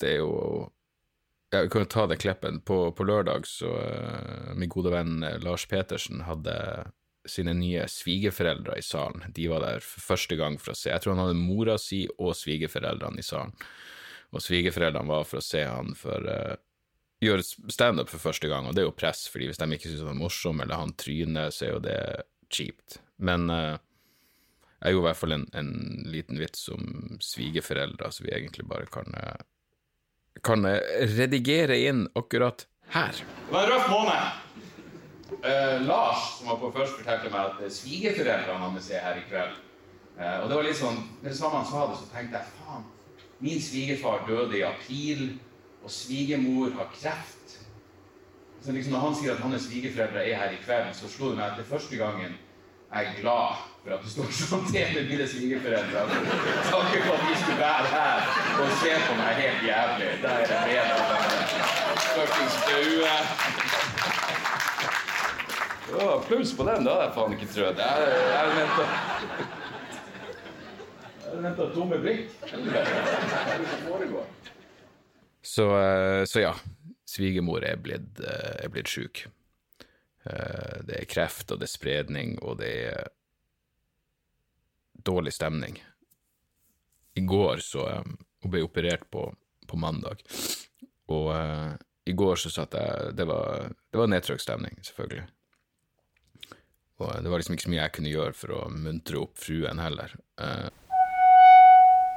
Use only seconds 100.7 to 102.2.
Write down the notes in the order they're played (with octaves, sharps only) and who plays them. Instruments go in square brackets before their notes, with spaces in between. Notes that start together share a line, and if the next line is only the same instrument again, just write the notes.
[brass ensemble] F#5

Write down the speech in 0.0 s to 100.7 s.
er jo Jeg kan jo ta det kleppen. På, på lørdag så uh, Min gode venn eh, Lars Petersen hadde sine nye svigerforeldre i salen. De var der for første gang for å se. Jeg tror han hadde mora si og svigerforeldrene i salen. Og svigerforeldrene var for å se han for uh, gjør standup for første gang, og det er jo press, fordi hvis de ikke syns han er morsom, eller han tryner, så er jo det kjipt. Men uh, jeg gjorde i hvert fall en, en liten vits om svigerforeldre, så vi egentlig bare kan, uh, kan uh, redigere inn akkurat her. Det var en røff måned. Lars, som var på først, fortalte meg at svigerforeldrene hans er her i kveld. og det var litt sånn, Når han sa det, så tenkte jeg faen, min svigerfar døde i april og svigermor har kreft. Så liksom Når han sier at hans svigerforeldre er her i kveld, så slo det meg at det første gangen jeg er glad for at du står sånn til med mine svigerforeldre. Takk for at de skulle være her og se på meg helt jævlig. Der er jeg med på fuckings daue. Applaus på den, da hadde jeg faen ikke trodd. Jeg, jeg venta Jeg venta tomme blikk. Hva er det som foregår? Så, eh, så ja, svigermor er blitt, eh, er blitt sjuk. Eh, det er kreft, og det er spredning, og det er dårlig stemning. I går så Hun ble operert på, på mandag, og i går så satt jeg Det var, det var nedtrykksstemning, selvfølgelig. Og det var liksom ikke så mye jeg kunne gjøre for å muntre opp fruen heller.